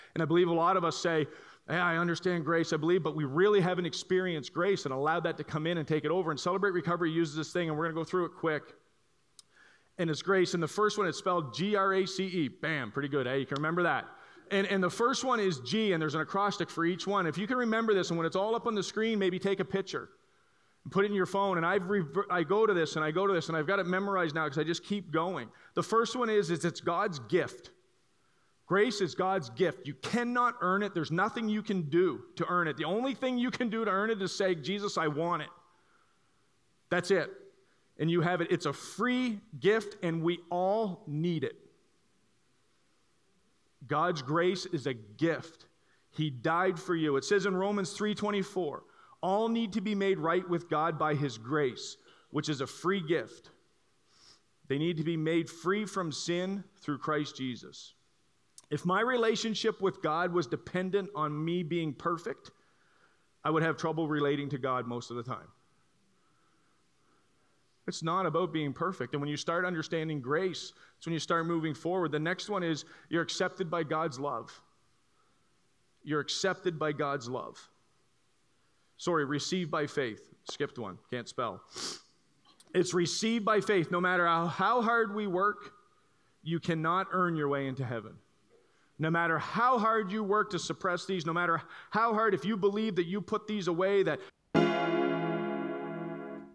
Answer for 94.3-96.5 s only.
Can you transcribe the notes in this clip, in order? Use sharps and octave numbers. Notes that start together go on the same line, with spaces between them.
E3 G#3 C#4 F4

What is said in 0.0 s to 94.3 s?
And I believe a lot of us say, hey, I understand grace, I believe, but we really haven't experienced grace and allowed that to come in and take it over. And Celebrate Recovery uses this thing, and we're going to go through it quick. And it's grace. And the first one, it's spelled G R A C E. Bam, pretty good, eh? You can remember that. And, and the first one is G, and there's an acrostic for each one. If you can remember this, and when it's all up on the screen, maybe take a picture and put it in your phone. And I've rever- I go to this and I go to this, and I've got it memorized now because I just keep going. The first one is, is it's God's gift. Grace is God's gift. You cannot earn it. There's nothing you can do to earn it. The only thing you can do to earn it is say, Jesus, I want it. That's it. And you have it. It's a free gift, and we all need it. God's grace is a gift. He died for you. It says in Romans 3:24, all need to be made right with God by his grace, which is a free gift. They need to be made free from sin through Christ Jesus. If my relationship with God was dependent on me being perfect, I would have trouble relating to God most of the time. It's not about being perfect. And when you start understanding grace, it's when you start moving forward. The next one is you're accepted by God's love. You're accepted by God's love. Sorry, received by faith. Skipped one, can't spell. It's received by faith. No matter how, hard we work, you cannot earn your way into heaven. No matter how hard you work to suppress these, no matter how hard, if you believe that you put these away, that,